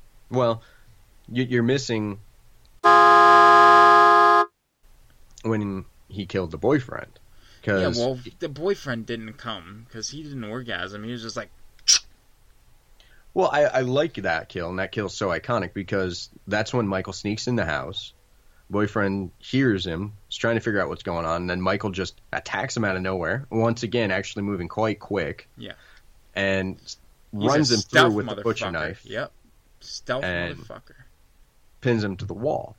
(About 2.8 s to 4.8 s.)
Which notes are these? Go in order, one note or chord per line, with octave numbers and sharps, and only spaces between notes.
F4 G#4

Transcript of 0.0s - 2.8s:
well, you, you're missing